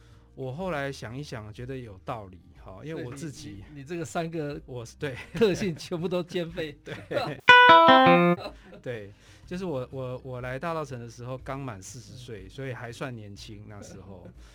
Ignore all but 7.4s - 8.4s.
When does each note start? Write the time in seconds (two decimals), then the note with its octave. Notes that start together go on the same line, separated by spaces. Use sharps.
7.49 B4
7.69 E4
7.88 C4
8.06 F3